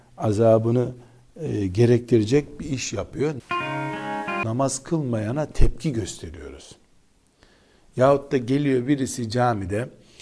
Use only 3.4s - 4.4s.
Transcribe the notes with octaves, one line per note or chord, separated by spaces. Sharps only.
F4
C#3 D#4
G#3 C#4
G3 F4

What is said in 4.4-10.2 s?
Namaz kılmayana tepki gösteriyoruz. Yahut da geliyor birisi camide